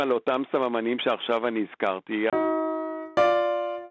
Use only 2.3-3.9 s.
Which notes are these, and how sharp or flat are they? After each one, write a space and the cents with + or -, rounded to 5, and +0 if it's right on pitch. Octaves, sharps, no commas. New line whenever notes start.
D#4 +35 F#4 +0
F4 +0 D5 +0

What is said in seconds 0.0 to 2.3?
על אותם סממנים שעכשיו אני הזכרתי,